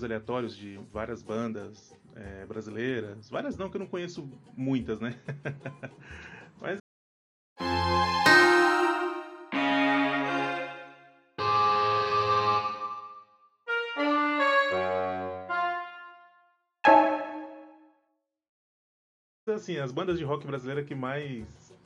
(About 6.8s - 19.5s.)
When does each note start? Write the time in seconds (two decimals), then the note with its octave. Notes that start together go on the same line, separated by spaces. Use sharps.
7.60 F2 C5 G#5 A5 C6
8.26 D#4 F4 G5 A#5 E6
9.54 C#3 D#5 F5
10.25 F4 C5
11.39 G#4 C5 D6
13.68 A#4
13.97 D4
14.39 C#5
14.71 F#2
15.49 F4
16.84 D#4 C#5 E5 G#5 A5